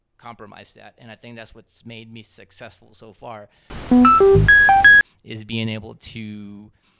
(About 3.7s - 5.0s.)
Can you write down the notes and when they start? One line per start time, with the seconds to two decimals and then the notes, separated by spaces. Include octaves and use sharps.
3.91 B3
4.05 E6
4.20 G4
4.35 G#1
4.48 G#6
4.69 G5
4.84 G#6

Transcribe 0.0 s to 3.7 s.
compromise that. And I think that's what's made me successful so far,